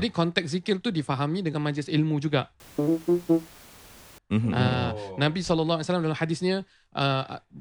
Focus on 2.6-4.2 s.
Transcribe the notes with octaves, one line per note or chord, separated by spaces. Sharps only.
D3
E3
F3
E3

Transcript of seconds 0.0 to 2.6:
Jadi konteks zikir itu difahami dengan majlis ilmu juga.